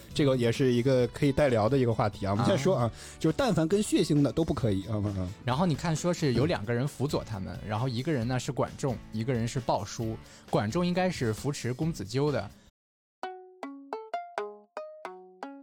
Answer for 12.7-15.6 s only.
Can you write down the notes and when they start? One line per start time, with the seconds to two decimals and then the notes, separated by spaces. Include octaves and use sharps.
13.23 F#4
13.63 C#4
13.93 A4
14.14 F5
14.38 G#3
14.77 D#5
15.05 F#3
15.43 C#4